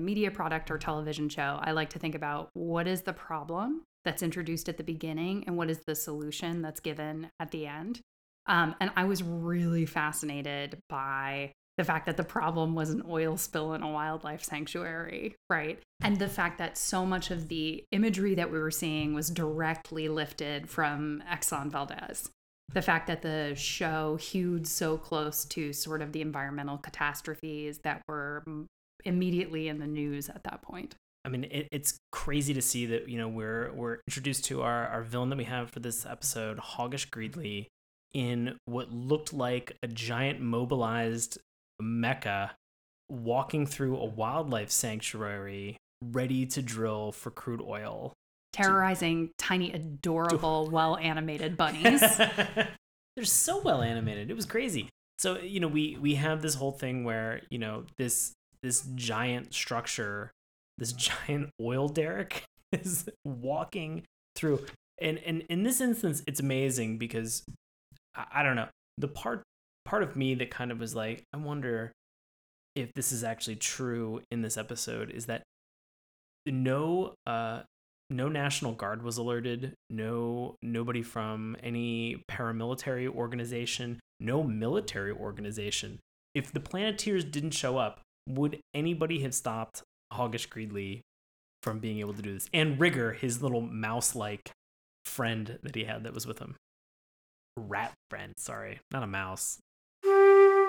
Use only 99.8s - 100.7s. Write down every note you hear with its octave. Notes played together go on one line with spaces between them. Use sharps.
G4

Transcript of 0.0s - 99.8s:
a media product or television show i like to think about what is the problem that's introduced at the beginning and what is the solution that's given at the end. Um, and i was really fascinated by the fact that the problem was an oil spill in a wildlife sanctuary right? And the fact that so much of the imagery that we were seeing was directly lifted from exxon valdez. The fact that the show hewed so close to sort of the environmental catastrophes that were mm, immediately in the news at that point. I mean, it, it's crazy to see that you know we're we're introduced to our our villain that we have for this episode, Hoggish Greedly, in what looked like a giant mobilized mecha walking through a wildlife sanctuary, ready to drill for crude oil. Terrorizing tiny, adorable, well animated bunnies. They're so well animated. It was crazy. So you know, we we have this whole thing where you know this this giant structure, this giant oil derrick is walking through, and and in this instance, it's amazing because I, I don't know. The part part of me that kind of was like, I wonder if this is actually true in this episode is that no uh no national guard was alerted no nobody from any paramilitary organization no military organization. If the planeteers didn't show up would anybody have stopped hoggish greedly from being able to do this. And rigger his little mouse like friend that he had that was with him. Rat friend sorry. Not a mouse.